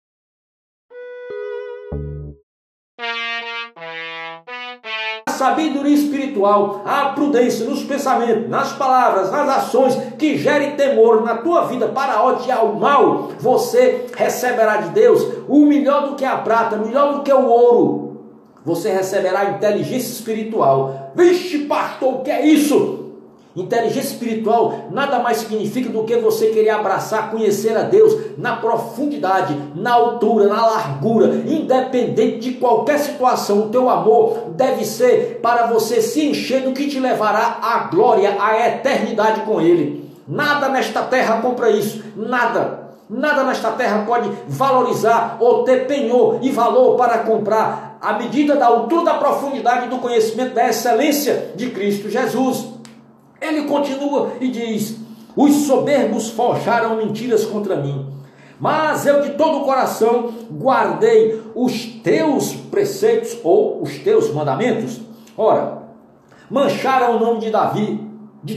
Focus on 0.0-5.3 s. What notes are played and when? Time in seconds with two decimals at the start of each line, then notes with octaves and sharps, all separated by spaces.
0.92 B4
1.30 G#4
1.92 D2
3.00 A#3
3.42 A#3
3.77 E3
4.48 B3
4.85 A3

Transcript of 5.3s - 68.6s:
sabedoria espiritual, à prudência nos pensamentos, nas palavras, nas ações, que gere temor na tua vida para odiar o mal, você receberá de Deus o melhor do que a prata, melhor do que o ouro Você receberá inteligência espiritual. Vixe, pastor, o que é isso? Inteligência espiritual nada mais significa do que você querer abraçar, conhecer a Deus na profundidade, na altura, na largura, independente de qualquer situação. O teu amor deve ser para você se encher do que te levará à glória, à eternidade com Ele. Nada nesta terra compra isso, nada. Nada nesta terra pode valorizar ou ter penhor e valor para comprar a medida da altura, da profundidade do conhecimento da excelência de Cristo Jesus. Ele continua e diz: Os soberbos forjaram mentiras contra mim, mas eu de todo o coração guardei os teus preceitos ou os teus mandamentos. Ora, mancharam o nome de Davi de